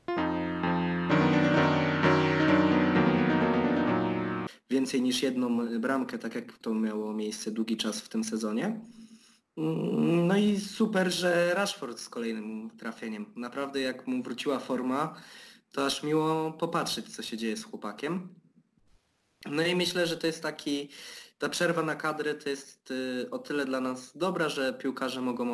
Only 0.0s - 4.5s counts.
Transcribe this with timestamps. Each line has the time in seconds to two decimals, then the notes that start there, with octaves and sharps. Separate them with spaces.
0.08 F4
0.16 F2 F3 D#4
0.63 F2 F3
1.10 F#2 D#3 F#3 D4
1.21 B3
1.33 D4
1.45 D4
1.54 F#2 D#3 F#3 D#4
1.63 D4
2.03 F#2 D#3 F#3
2.40 D#4
2.48 F#2 D#3 F#3 D4
2.72 B3
2.95 F2 D#3 F#3 A#3
3.06 B3
3.18 B3
3.30 D#4
3.41 F2 D#3 F#3 A#3
3.54 B3
3.64 D4
3.76 D#4
3.87 A#2 F#3